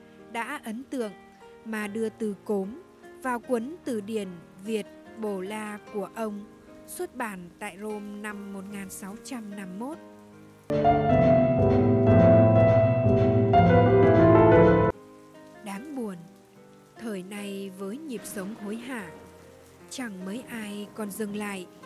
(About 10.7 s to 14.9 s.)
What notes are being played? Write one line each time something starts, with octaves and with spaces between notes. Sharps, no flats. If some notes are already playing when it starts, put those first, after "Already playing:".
Already playing: D3 A3 D5
F5
C3 F3 B3 E5
A2 G3 B3
A2 F3 B3 E5
B2 B3 E5
A2 G3 B3
A2 F3 B3 F5
B4
G4
A2 E3 A3 E4
F4
A4
D3 F3 A3 B4
B4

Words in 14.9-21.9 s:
Đáng buồn, thời này với nhịp sống hối hả chẳng mấy ai còn dừng lại